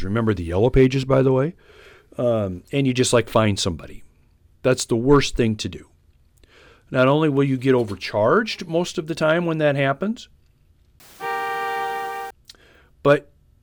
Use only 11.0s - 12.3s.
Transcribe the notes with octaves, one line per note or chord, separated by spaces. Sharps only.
G4 A#4